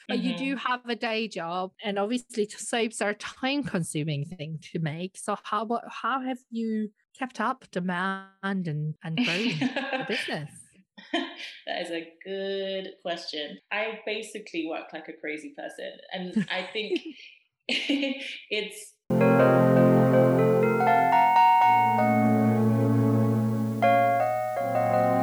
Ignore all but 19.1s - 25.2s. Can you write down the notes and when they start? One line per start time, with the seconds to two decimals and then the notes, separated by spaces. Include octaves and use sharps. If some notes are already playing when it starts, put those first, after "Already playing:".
Already playing: C3 F3 A3 C4
19.21 A#4 C#5
19.39 C5 D#5
19.76 C5 D#5
20.13 C5 D#5
20.38 A4 C5
20.63 A#4
20.80 F#5
20.87 F5 A5
21.12 F#5 A#5
21.36 F#5 A#5
21.61 A#2 A3 C#4 F#5 A#5
21.98 D#5 F#5
23.82 C#5 F5
24.20 D#5 F#5
24.56 A#2 F#3 C4 C#5 F5
24.75 D#5 F#5
24.93 D#5 F#5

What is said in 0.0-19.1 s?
but mm-hmm. you do have a day job and obviously soaps are a time consuming thing to make. So how how have you kept up demand and and grown the business that is a good question. I basically work like a crazy person. And I think it's